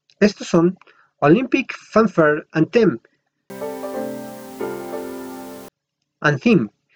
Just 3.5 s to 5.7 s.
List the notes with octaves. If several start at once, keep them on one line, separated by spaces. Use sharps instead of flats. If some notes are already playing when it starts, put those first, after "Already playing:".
Already playing: C3 G3 C4 G4
A4 D5
D5
C3 A3 D4 G4 C5
C2 C3 G3 C4 F4 A4
A4 D5